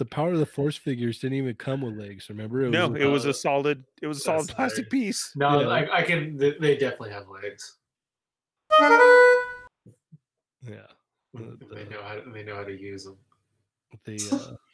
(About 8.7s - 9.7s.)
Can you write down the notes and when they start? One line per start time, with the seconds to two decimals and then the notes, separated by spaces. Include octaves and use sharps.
8.72 D#5
8.81 D4
8.90 A#4
8.99 B4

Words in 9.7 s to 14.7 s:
yeah. The- they know how. To, they know how to use them. The